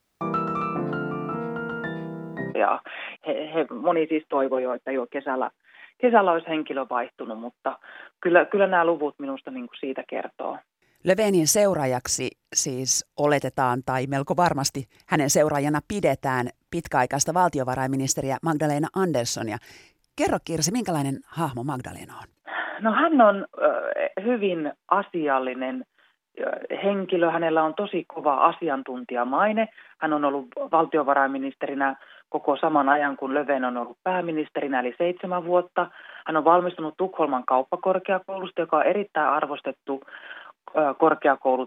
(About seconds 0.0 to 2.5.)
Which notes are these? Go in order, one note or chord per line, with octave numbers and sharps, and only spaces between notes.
E3 G3 A#3 D6
E6
E6
D6
E6
D3 F3 A3 C4
F6
D6
E3 A#3 E6
F6
F6
E3 G3 A#3 A6
C3 E3 G3 A#6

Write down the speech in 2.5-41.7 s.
Ja he, he, moni siis toivoi jo, että jo kesällä, kesällä olisi henkilö vaihtunut, mutta kyllä, kyllä nämä luvut minusta niin kuin siitä kertoo. Löfvenin seuraajaksi siis oletetaan tai melko varmasti hänen seuraajana pidetään pitkäaikaista valtiovarainministeriä Magdalena Anderssonia. Kerro Kirsi, minkälainen hahmo Magdalena on? No hän on hyvin asiallinen henkilö. Hänellä on tosi kova asiantuntijamaine. Hän on ollut valtiovarainministerinä koko saman ajan, kun Löven on ollut pääministerinä, eli seitsemän vuotta. Hän on valmistunut Tukholman kauppakorkeakoulusta, joka on erittäin arvostettu korkeakoulu